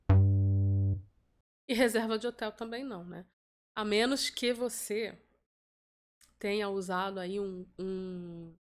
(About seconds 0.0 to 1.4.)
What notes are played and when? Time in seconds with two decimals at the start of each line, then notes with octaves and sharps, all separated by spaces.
0.09 G2